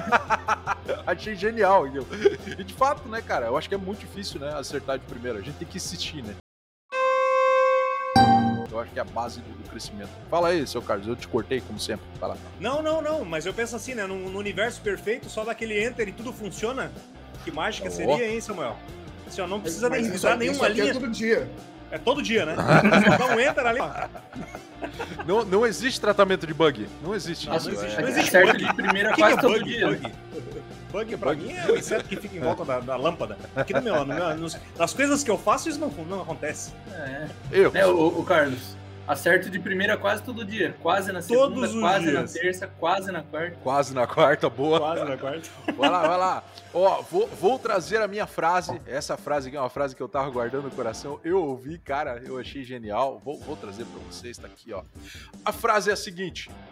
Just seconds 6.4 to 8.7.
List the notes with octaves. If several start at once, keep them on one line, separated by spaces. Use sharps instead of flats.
C5 C#6
G2 A#2 A#3 G5